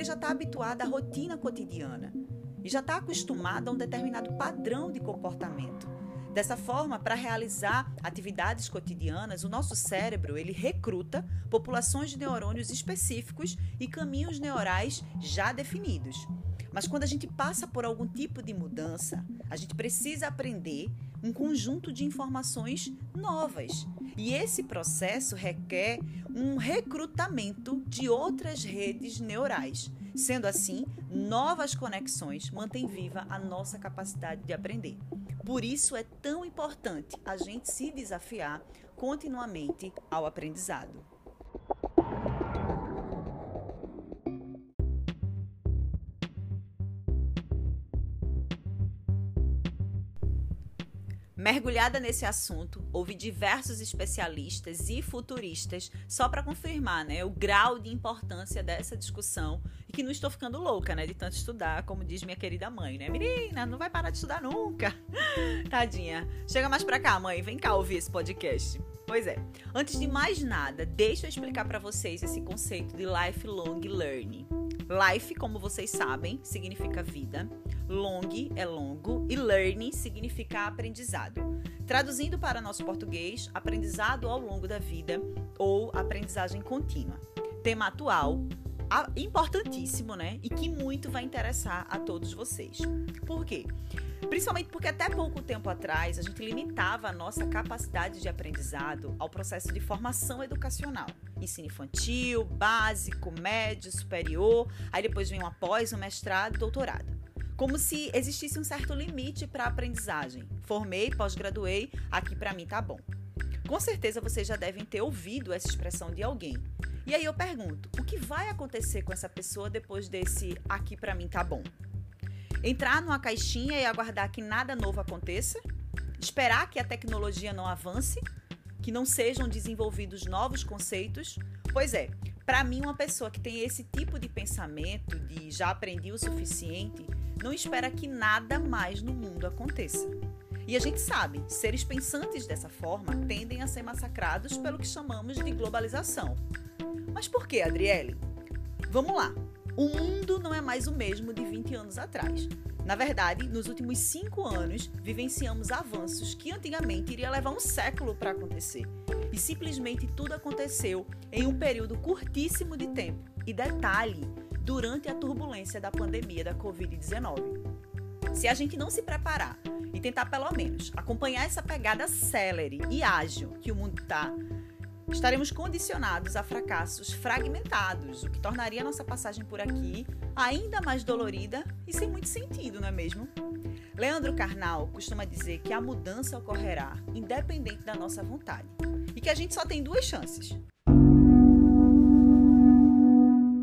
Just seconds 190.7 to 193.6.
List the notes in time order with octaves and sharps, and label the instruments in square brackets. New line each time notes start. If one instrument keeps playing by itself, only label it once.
[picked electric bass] F#1 C#2 [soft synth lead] B3 [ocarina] D4